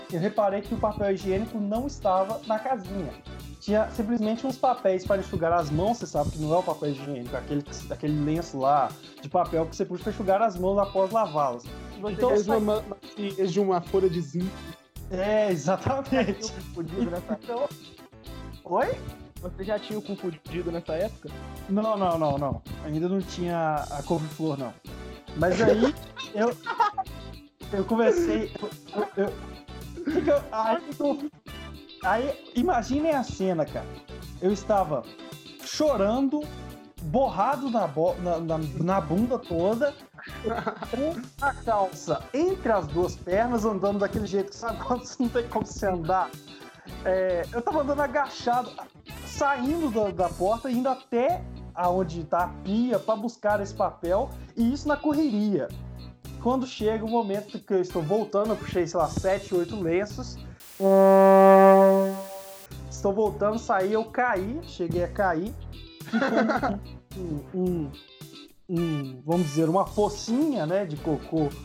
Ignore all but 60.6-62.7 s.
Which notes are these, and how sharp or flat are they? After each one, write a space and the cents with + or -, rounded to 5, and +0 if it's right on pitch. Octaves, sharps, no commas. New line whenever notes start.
G3 -25